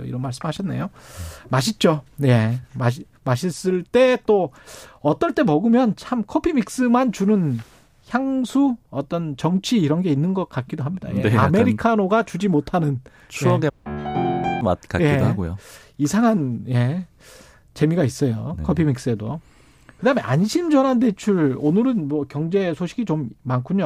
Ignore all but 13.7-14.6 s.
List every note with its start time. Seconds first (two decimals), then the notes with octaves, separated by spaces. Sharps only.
13.86 D2
14.05 F#5
14.15 C3 F3 G5
14.25 F#5
14.44 G5